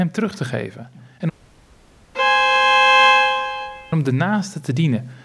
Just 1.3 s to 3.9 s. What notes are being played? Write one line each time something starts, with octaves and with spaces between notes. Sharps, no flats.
C5 G#5